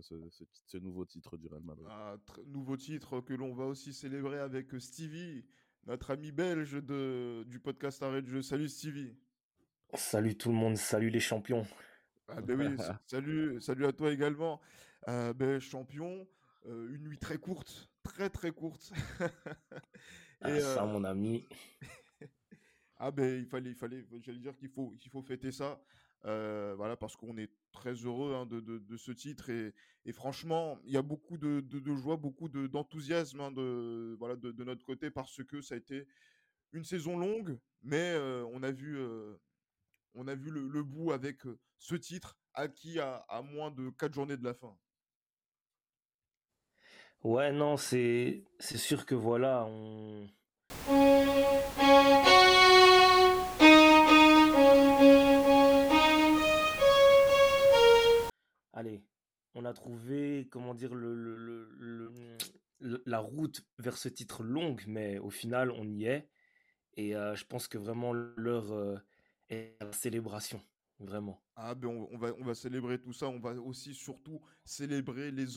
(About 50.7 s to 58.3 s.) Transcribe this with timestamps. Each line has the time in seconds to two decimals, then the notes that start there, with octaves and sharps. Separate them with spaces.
50.88 C#4
51.79 C#4
52.24 F#4
53.60 D#4
54.07 D#4
54.53 C#4
54.98 C#4
55.44 C#4
55.90 D#4
56.35 D#5
56.80 C#5
57.27 C#5
57.72 A#4